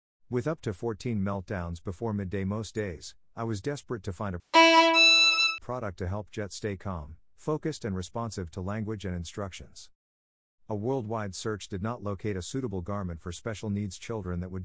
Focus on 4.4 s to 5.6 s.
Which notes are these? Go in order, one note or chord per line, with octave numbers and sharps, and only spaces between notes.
E4
E6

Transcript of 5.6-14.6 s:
product to help Jet stay calm, focused, and responsive to language and instructions. A worldwide search did not locate a suitable garment for special needs children that would